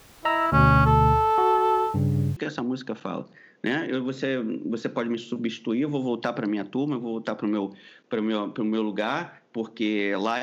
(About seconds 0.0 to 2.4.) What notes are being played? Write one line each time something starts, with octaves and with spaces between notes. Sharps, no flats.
E4 D#5 A#5 E6
D2 B2 C#4
A4
F#4
G2 C#3